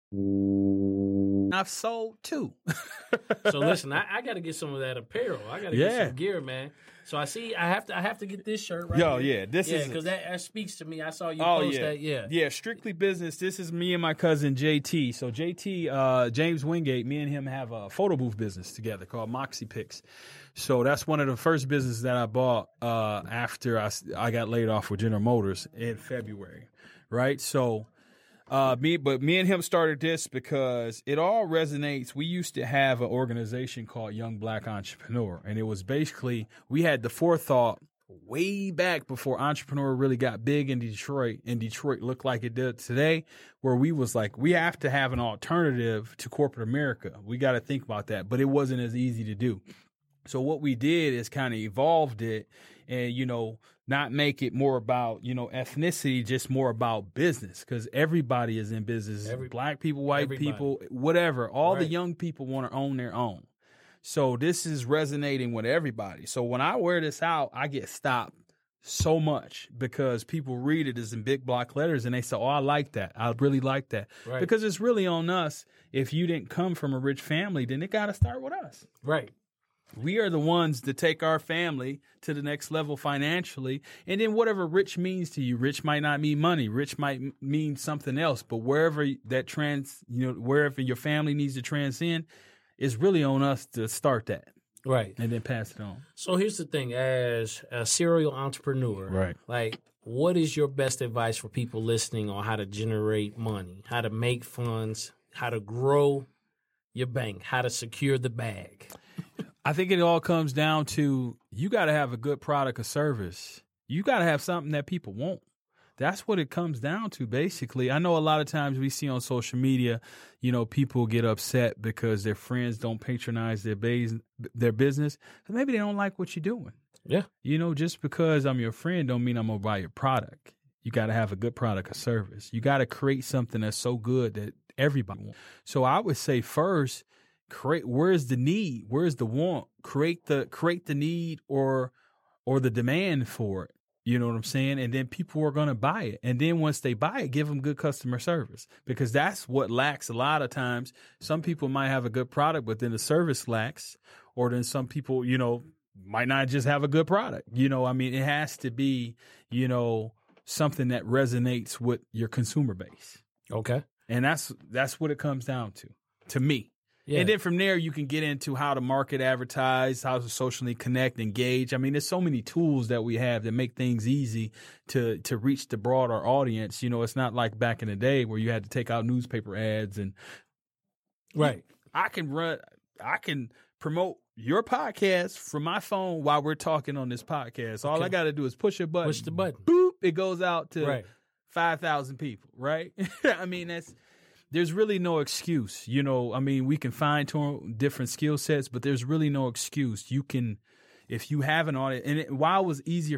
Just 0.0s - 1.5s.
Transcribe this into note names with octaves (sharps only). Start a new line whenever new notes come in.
G2